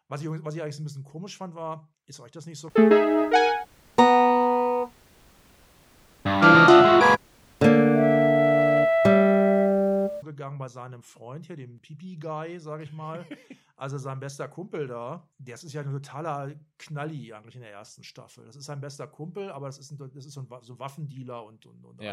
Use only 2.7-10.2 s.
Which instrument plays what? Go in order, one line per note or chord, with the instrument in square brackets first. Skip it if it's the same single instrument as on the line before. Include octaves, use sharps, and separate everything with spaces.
[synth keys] A3 G#4 A4
D#4 G#4 E5
A#4 F#5 G#5
[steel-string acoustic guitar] B3 A#5
[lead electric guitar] G2
[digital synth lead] E3 [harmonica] F3 D6 F6 [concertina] D4
[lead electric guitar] C#2 D#5
[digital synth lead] F4 [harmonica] E5 F#5
[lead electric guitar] G#3 F#4
[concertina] A#3 B4 G#5 [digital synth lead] D7
[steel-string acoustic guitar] D3 A#3
[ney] E5
[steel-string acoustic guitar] G3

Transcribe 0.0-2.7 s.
Was ich, was ich eigentlich ein bisschen komisch fand, war, ist euch das nicht so